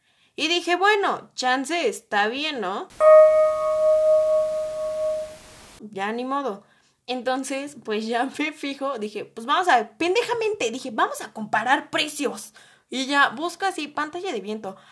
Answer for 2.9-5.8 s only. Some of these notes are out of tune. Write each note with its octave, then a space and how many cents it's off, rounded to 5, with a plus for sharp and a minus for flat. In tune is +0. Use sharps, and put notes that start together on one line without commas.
D#5 +0 C#6 +0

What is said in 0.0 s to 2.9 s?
Y dije, bueno, chance está bien, ¿no?